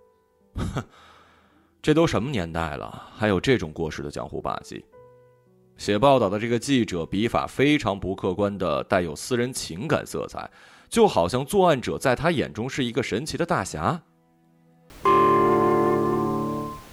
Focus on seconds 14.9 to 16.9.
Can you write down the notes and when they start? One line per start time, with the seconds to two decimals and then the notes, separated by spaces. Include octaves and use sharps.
15.05 A2 D3 F4 G4 C6